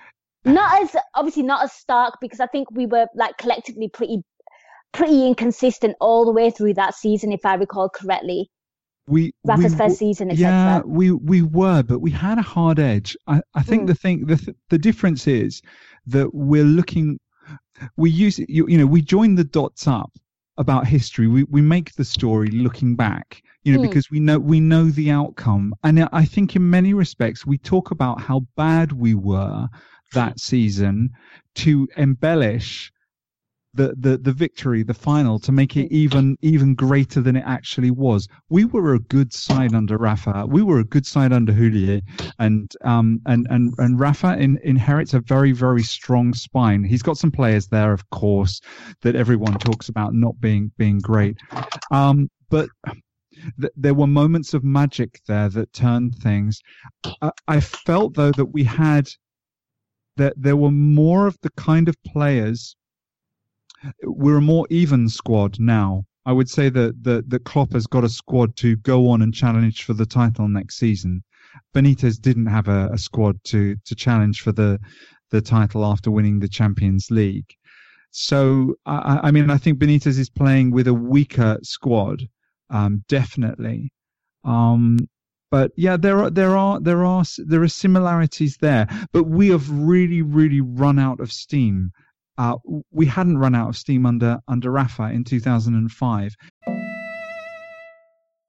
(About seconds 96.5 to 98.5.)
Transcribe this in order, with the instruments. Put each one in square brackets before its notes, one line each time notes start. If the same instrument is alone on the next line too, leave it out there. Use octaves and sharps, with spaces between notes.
[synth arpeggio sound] F3 G3 A#3 [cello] E5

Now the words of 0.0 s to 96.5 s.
not as obviously not as stark because I think we were like collectively pretty pretty inconsistent all the way through that season, if I recall correctly. We Rafa's we, first season, etc. Yeah, we we were, but we had a hard edge. I, I think mm. the thing the the difference is that we're looking. We use you, you know we join the dots up about history. We we make the story looking back, you know, mm. because we know we know the outcome. And I think in many respects we talk about how bad we were that season to embellish the, the, the victory, the final, to make it even even greater than it actually was. We were a good side under Rafa. We were a good side under Houllier, and um and and and Rafa in, inherits a very very strong spine. He's got some players there, of course, that everyone talks about not being being great, um, but. Th- there were moments of magic there that turned things. I, I felt though that we had that there were more of the kind of players. We're a more even squad now. I would say that that that Klopp has got a squad to go on and challenge for the title next season. Benitez didn't have a, a squad to to challenge for the the title after winning the Champions League. So I, I mean, I think Benitez is playing with a weaker squad, um, definitely. Um, but yeah, there are there are there are there are similarities there. But we have really really run out of steam. Uh, we hadn't run out of steam under under Rafa in 2005.